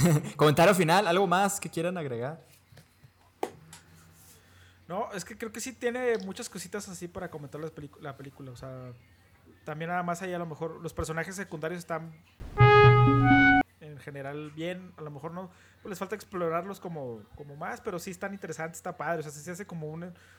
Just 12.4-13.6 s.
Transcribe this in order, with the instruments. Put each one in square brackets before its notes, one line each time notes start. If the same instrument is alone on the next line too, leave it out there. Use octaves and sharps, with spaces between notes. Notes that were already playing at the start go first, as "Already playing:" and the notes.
[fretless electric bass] B2 [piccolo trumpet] G#4
[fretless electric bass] B2
C#4
[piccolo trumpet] F#5
[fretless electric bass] C#4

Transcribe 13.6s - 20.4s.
en general bien, a lo mejor no, pues les falta explorarlos como, como más, pero sí están interesantes, está padre, o sea, se hace como una,